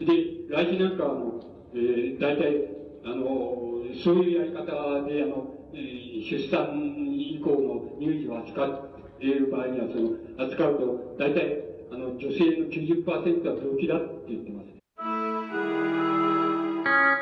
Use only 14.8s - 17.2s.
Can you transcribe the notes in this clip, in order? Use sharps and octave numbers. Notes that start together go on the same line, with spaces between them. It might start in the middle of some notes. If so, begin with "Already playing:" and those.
A3 E4 E5
D#3 G3 E4 G#4 F#5
E6
C#4 F4 D#6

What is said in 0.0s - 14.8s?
で、来週なんかは、あの、えー、大体、あの、そういうやり方で、あの、えー、出産 以降の乳児を扱っている場合には、その、扱うと、大体、あの、女性の90%は病気だって言ってます。